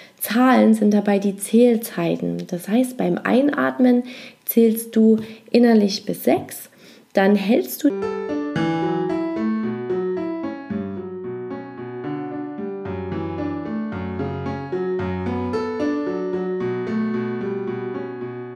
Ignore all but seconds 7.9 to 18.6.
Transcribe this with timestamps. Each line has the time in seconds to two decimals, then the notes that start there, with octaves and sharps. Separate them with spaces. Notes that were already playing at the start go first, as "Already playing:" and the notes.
Already playing: G3
8.02 A4
8.29 D4
8.56 E3
8.82 F#3
9.09 E4
9.36 A3
9.63 B2
9.90 F#3
10.17 E4
10.43 C#4
10.70 G2
10.97 F#3
11.24 B2
11.50 C#4
11.77 B2
12.04 D3
12.31 D4
12.58 G3
12.85 F#2
13.12 E3
13.38 D4
13.65 A3
13.92 F#2
14.19 C#3
14.46 C#4
14.72 F#3
14.99 F#2
15.26 B3
15.53 A4
15.80 D4
16.06 F#3
16.33 F#3
16.60 B2
16.87 A3
17.14 B2
17.41 G3
17.67 B2
17.94 C#4
18.21 B2